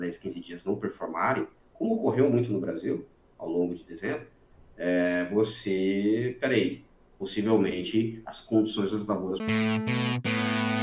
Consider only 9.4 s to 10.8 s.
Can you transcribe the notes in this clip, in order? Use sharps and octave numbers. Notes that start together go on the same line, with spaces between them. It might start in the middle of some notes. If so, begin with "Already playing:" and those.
Already playing: A3
A2
B2
A2 B3